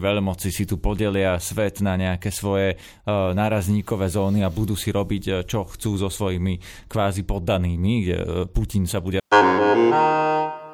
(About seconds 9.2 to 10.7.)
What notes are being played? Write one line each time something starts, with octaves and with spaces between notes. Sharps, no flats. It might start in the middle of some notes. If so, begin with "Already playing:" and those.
G#2
F#2
G#2
A#2
D#3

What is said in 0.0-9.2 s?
veľmoci si tu podelia svet na nejaké svoje uh, nárazníkové zóny a budú si robiť, čo chcú so svojimi kvázi poddanými, kde Putin sa bude